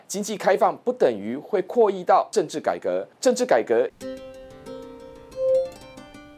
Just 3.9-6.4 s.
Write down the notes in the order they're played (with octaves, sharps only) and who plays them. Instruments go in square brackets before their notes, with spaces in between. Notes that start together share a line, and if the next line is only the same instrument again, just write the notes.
[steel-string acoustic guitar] C4 G4
C4
C4
D3
C4 A#4
D3
C4
D3
C3 C5
F3
F5
D4
F5
G5
C3
D4 G5
D4